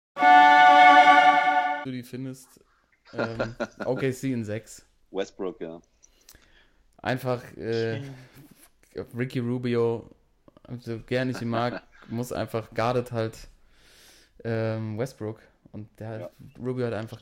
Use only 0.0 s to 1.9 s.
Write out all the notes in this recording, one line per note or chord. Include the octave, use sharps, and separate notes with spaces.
D4 F#5